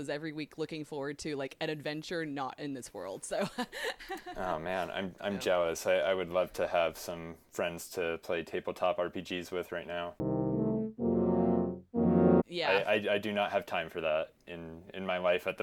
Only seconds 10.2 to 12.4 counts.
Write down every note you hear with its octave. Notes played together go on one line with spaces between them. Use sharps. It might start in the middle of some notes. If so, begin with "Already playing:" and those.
Already playing: C2 C3 D#3
A3
F2 C3 F#3 A#3
F2 D#3 F#3 A#3